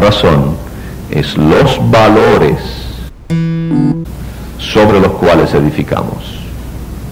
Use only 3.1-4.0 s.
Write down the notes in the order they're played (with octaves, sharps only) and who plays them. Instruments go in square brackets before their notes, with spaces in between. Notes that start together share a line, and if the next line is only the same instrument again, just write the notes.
[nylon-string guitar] E3
[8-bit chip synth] D3 B3 D4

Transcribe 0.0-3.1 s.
razón es los valores